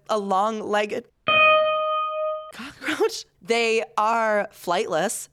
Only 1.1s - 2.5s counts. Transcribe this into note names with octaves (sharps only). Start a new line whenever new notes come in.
D#5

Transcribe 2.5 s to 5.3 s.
cockroach. They are flightless,